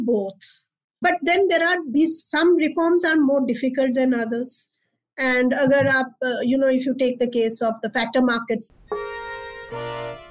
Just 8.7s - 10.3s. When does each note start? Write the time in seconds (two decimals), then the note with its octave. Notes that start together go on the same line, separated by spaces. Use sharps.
8.92 G#4 A#4 C5 A#6
9.72 B2 D4 F4 A#4 D5 E5 A#5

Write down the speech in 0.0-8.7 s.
both. But then there are, these, some reforms are more difficult than others. And agar aap, uh, you know, if you take the case of the factor markets,